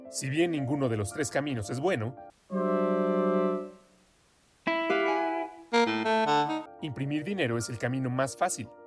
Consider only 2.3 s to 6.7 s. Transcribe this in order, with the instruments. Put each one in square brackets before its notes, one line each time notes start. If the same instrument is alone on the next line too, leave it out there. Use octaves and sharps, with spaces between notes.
[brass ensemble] F#3 G3 D4 C5 D5 E5
[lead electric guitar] E4
[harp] G4 B4 F5
F#5 G#5
[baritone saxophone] A#3
A2
A3
D3
D#4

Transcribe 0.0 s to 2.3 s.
Si bien ninguno de los tres caminos es bueno,